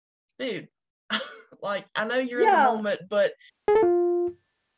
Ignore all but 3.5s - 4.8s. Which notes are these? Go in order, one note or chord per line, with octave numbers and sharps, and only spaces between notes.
G#4
A4
F4